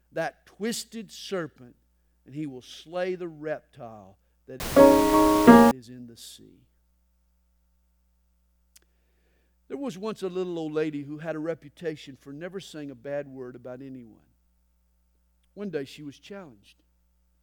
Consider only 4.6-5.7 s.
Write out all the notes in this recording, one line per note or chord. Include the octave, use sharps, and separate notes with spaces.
C#4 D#4 G#4 D#5 A#5 C#6
D#4 G#4 D#5 A#5 C#6
A#3 A#4 C#5 G#5